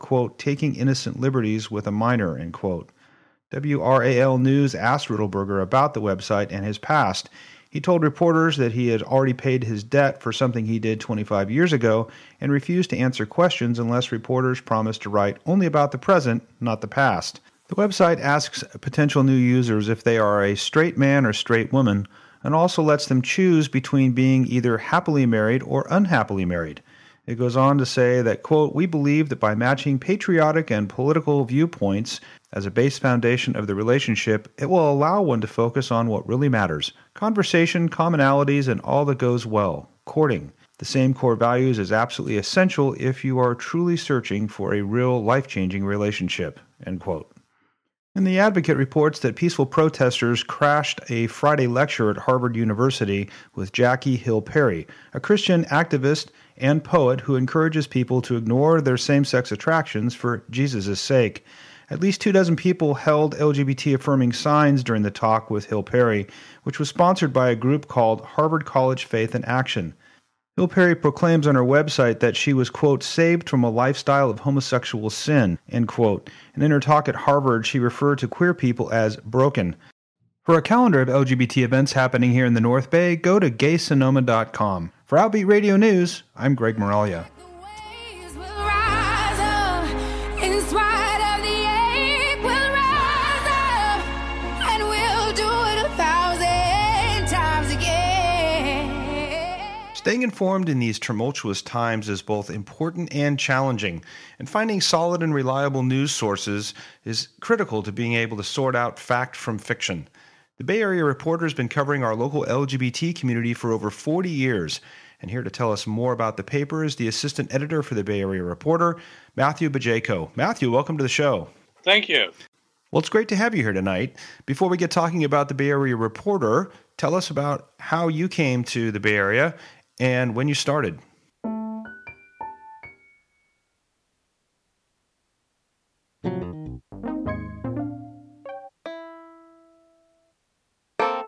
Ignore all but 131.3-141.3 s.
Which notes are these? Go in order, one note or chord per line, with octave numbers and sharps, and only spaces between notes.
A3
F#6
D7
A5
C#7
A2 C3 F3 F#3
F2
D#3
B1
G1
A#3 C4 D#4
D#2 G#2 D#5 C6 G#6 C#7
A#2 C4
D4 F5
C#5 G5
E4
A#3 C4 A4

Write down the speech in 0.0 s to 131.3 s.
quote, taking innocent liberties with a minor, end quote. WRAL News asked Riddleberger about the website and his past. He told reporters that he had already paid his debt for something he did 25 years ago and refused to answer questions unless reporters promised to write only about the present, not the past. The website asks potential new users if they are a straight man or straight woman and also lets them choose between being either happily married or unhappily married. It goes on to say that, quote, we believe that by matching patriotic and political viewpoints as a base foundation of the relationship, it will allow one to focus on what really matters conversation, commonalities, and all that goes well, courting. The same core values is absolutely essential if you are truly searching for a real life changing relationship, end quote. And the Advocate reports that peaceful protesters crashed a Friday lecture at Harvard University with Jackie Hill Perry, a Christian activist and poet who encourages people to ignore their same sex attractions for Jesus' sake. At least two dozen people held LGBT affirming signs during the talk with Hill Perry, which was sponsored by a group called Harvard College Faith and Action. Hill Perry proclaims on her website that she was, quote, saved from a lifestyle of homosexual sin, end quote. And in her talk at Harvard, she referred to queer people as broken. For a calendar of LGBT events happening here in the North Bay, go to gaysonoma.com. For Outbeat Radio News, I'm Greg Moralia. Staying informed in these tumultuous times is both important and challenging, and finding solid and reliable news sources is critical to being able to sort out fact from fiction. The Bay Area Reporter has been covering our local LGBT community for over 40 years, and here to tell us more about the paper is the assistant editor for the Bay Area Reporter, Matthew Bajko. Matthew, welcome to the show. Thank you. Well, it's great to have you here tonight. Before we get talking about the Bay Area Reporter, tell us about how you came to the Bay Area and when you started.